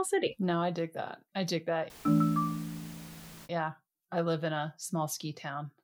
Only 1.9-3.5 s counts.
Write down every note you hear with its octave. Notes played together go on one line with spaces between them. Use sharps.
E3 A3 D4 E6
E6
D6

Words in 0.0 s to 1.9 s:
city. No, I dig that. I dig that.